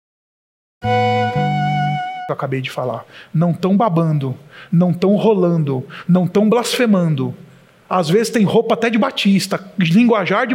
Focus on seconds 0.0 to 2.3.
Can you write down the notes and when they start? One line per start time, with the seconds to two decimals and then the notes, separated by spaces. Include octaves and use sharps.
0.84 A2 B4 F#5
1.35 D3 G3 F#5